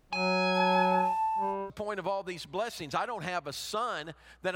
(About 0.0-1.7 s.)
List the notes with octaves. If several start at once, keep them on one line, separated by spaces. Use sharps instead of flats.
F#3 G#5
A5
G3